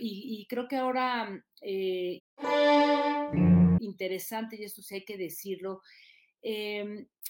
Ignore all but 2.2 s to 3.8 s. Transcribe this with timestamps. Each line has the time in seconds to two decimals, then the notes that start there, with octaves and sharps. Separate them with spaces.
2.44 D4 B4 A5
3.33 F#2 D3 F3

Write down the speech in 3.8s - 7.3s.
interesante, y esto sí hay que decirlo, Em,